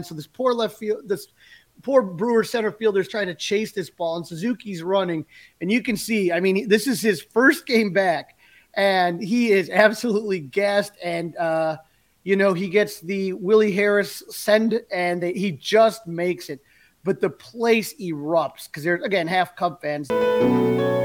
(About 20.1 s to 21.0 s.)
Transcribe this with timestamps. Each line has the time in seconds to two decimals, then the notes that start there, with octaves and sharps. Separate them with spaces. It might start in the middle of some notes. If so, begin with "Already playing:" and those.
Already playing: A3 E4 A4 B4
20.21 B4
20.40 B2 F#3 C#4 F#4 A4
20.78 C#5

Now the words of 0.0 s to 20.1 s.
So this poor left field, this poor Brewer center fielder is trying to chase this ball, and Suzuki's running, and you can see. I mean, this is his first game back, and he is absolutely gassed. And uh, you know, he gets the Willie Harris send, and they, he just makes it. But the place erupts because they're again half Cub fans.